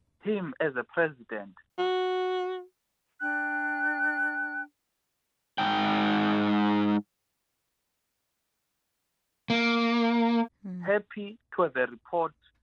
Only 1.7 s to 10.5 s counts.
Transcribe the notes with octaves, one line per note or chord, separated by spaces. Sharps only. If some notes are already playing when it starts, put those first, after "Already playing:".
F#4
D4 G5 F#6
G#2 G5
A#3